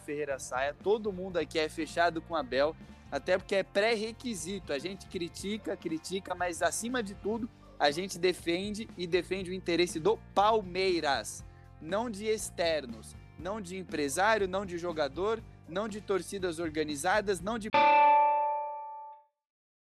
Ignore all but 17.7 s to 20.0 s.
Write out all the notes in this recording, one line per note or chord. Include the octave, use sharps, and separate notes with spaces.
C#5 D5 A5